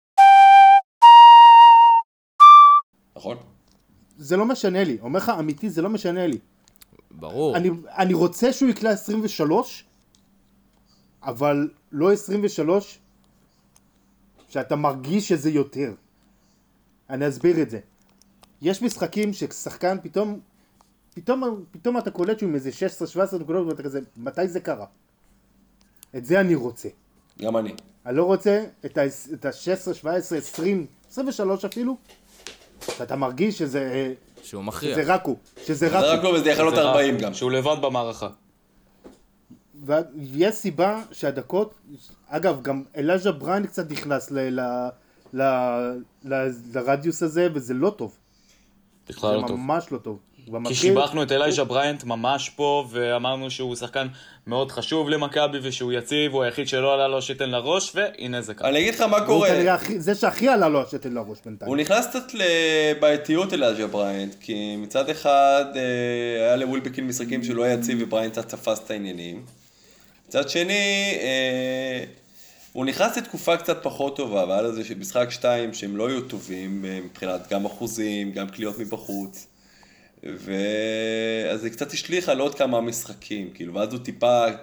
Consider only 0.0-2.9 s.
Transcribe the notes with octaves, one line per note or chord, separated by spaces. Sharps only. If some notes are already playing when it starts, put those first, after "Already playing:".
G5
A#5
D6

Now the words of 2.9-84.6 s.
נכון? זה לא משנה לי, אומר לך אמיתי זה לא משנה לי. ברור. אני, אני רוצה שהוא יקלע 23, אבל לא 23 שאתה מרגיש שזה יותר. אני אסביר את זה. יש משחקים ששחקן פתאום, פתאום, פתאום אתה קולט שהוא עם איזה 16-17 נקודות ואתה כזה, מתי זה קרה? את זה אני רוצה. גם אני. אני לא רוצה את ה-16, 17, 20, 23 אפילו, שאתה מרגיש שזה, שהוא מכריע. שזה רק הוא, שזה זה רק רק הוא. לא, וזה יכול להיות זה רע, 40 גם. שהוא לבד במערכה. ויש סיבה שהדקות, אגב, גם אלאז'ה בריין קצת נכנס ל, ל, ל, ל, לרדיוס הזה, וזה לא טוב. בכלל זה לא טוב. ממש לא טוב. כי שיבחנו את אלייז'ה בריינט ממש פה, ואמרנו שהוא שחקן מאוד חשוב למכבי, ושהוא יציב, הוא היחיד שלא עלה לו שתן לראש, והנה זה קרה. אני אגיד לך מה קורה. זה שהכי עלה לו השתן לראש בינתיים. הוא נכנס קצת לבעייתיות אלייז'ה בריינט, כי מצד אחד אה, היה לווילבקין משחקים שהוא לא היה יציב ובריינט קצת תפס את העניינים. מצד שני, אה, הוא נכנס לתקופה קצת פחות טובה, והיה לזה משחק שתיים שהם לא היו טובים אה, מבחינת גם אחוזים, גם קליעות מבחוץ. ואז זה קצת השליך על עוד כמה משחקים, כאילו, ואז הוא טיפה,